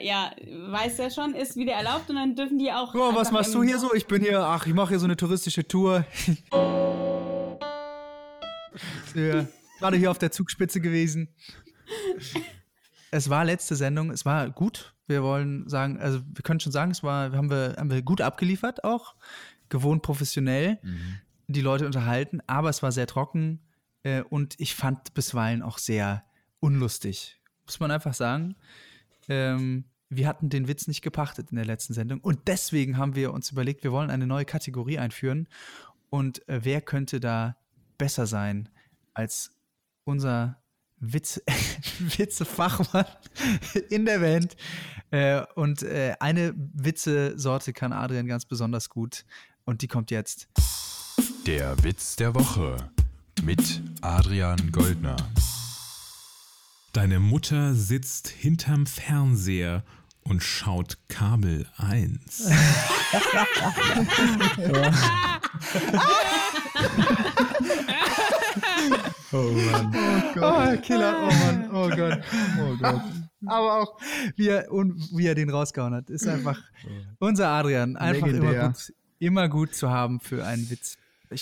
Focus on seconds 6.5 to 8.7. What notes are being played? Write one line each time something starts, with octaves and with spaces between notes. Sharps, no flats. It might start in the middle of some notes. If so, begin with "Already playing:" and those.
A#1 F2 A2 C#4 B5
D4
E5